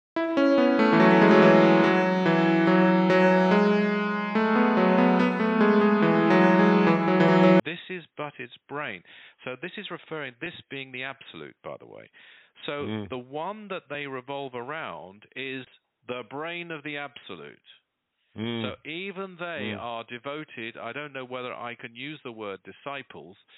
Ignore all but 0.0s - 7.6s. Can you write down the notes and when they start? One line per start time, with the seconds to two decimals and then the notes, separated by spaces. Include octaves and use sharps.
0.16 E4
0.37 C#4
0.58 B3
0.79 A3
0.93 E3
1.00 F#3
1.11 A3
1.21 G#3
1.31 F#3
1.42 E3
1.84 F#3
2.26 E3
2.67 F#3
3.10 F#3
3.51 G#3
4.35 A3
4.55 B3
4.77 F#3
4.98 B3
5.20 B3
5.40 A3
5.61 G#3
5.81 G#3
6.02 E3
6.30 F#3
6.59 G#3
6.87 E3
7.08 F#3
7.20 E3
7.28 F#3
7.44 F#3